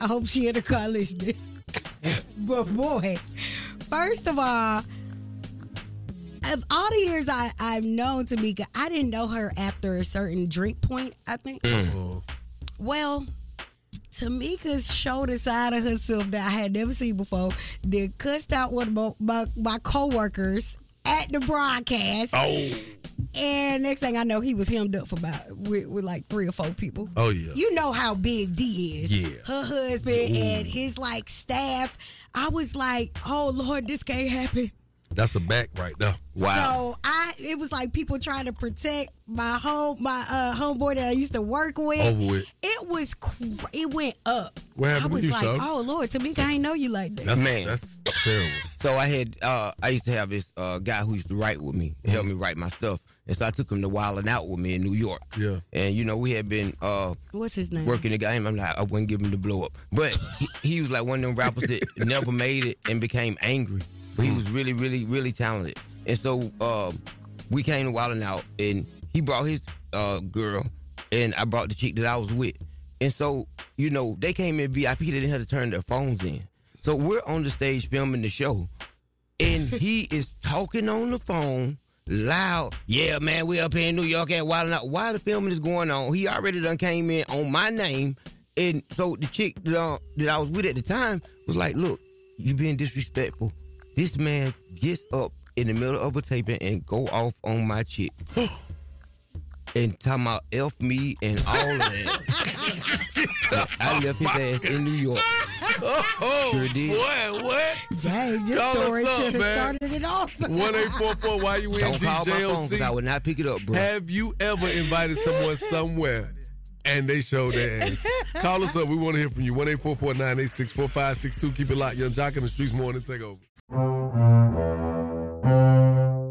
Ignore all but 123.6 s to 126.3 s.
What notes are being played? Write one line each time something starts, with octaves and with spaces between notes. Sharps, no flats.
C3
A#2
E2
C3